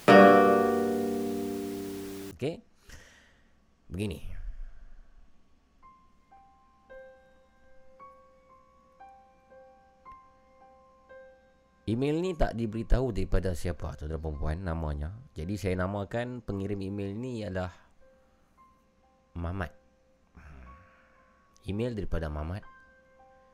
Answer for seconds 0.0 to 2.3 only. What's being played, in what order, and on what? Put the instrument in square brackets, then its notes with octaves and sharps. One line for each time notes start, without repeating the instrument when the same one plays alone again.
[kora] G2 A#3 F#4